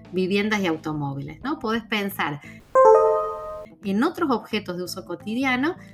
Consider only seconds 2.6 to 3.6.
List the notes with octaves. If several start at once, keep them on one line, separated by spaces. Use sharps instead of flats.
C5
A4
D#5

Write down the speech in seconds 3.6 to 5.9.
en otros objetos de uso cotidiano